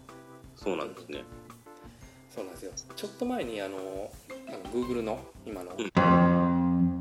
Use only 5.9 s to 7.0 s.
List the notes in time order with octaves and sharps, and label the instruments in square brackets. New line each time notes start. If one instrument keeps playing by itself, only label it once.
[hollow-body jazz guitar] F2